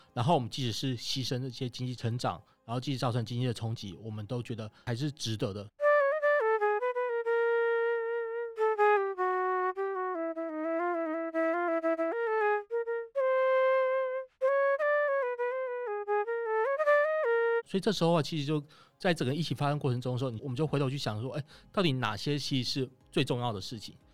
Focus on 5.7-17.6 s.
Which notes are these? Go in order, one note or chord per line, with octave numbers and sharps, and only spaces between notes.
D5
C#5
D#5
D5
A4
G#4
B4
B4
A#4
A#4
A4
G#4
G4
F#4
G4
F#4
E4
E4
D#4
E4
F4
E4
D#4
E4
E4
F4
E4
E4
E4
A#4
A4
G#4
A#4
A#4
C#5
C5
C5
C#5
D#5
D5
C#5
B4
B4
C5
B4
G#4
G#4
A#4
A4
C#5
D#5
D5
D#5
A#4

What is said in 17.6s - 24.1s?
所以这时候啊，其实就在整个疫情发生过程中的时候，我们就回头去想说，哎，到底哪些其实是最重要的事情？